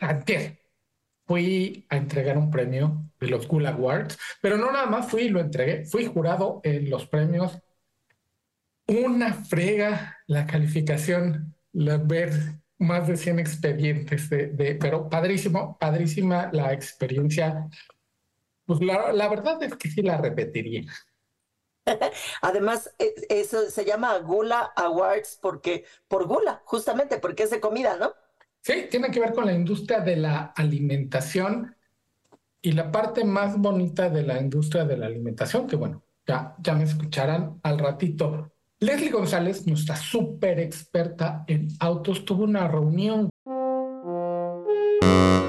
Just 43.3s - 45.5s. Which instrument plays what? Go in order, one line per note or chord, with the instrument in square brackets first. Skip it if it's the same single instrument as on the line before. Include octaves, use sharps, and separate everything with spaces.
[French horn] C4
F3
G#4
[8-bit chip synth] F#2 [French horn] E3